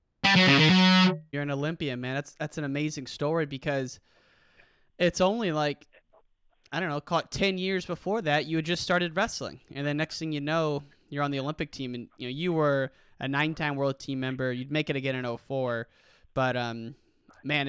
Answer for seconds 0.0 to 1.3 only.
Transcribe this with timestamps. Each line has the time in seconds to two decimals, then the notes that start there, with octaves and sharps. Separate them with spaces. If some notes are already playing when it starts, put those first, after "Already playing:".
0.24 G3
0.36 F#3
0.47 C#3
0.58 D#3
0.70 F#3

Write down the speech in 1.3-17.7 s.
you're an Olympian, man. That's that's an amazing story because it's only like I don't know, call it ten years before that, you had just started wrestling, and then next thing you know, you're on the Olympic team, and you know you were a nine-time world team member. You'd make it again in 04. but um, man,